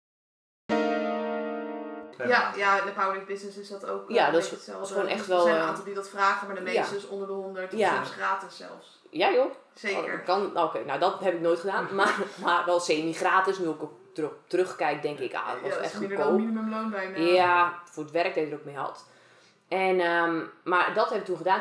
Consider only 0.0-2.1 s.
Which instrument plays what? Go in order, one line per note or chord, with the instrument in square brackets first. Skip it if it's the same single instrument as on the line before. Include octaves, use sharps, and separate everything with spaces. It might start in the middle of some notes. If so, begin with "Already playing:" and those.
[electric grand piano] A3 D4 D#4 A#4 D#5 F5